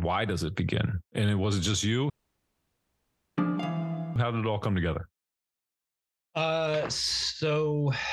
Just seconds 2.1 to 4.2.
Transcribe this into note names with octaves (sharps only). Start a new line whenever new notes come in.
F3 G#3 D4
E3 F5